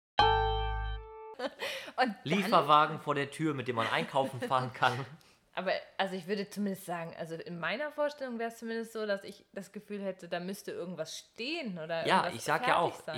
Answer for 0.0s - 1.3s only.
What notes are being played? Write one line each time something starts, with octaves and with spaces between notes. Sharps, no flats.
G#1 A4 G5 G#5 D6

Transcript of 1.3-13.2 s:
Und Lieferwagen vor der Tür, mit dem man einkaufen fahren kann. Aber also ich würde zumindest sagen, also in meiner Vorstellung wäre es zumindest so, dass ich das Gefühl hätte, da müsste irgendwas stehen oder Ja, ich sag ja auch, sein.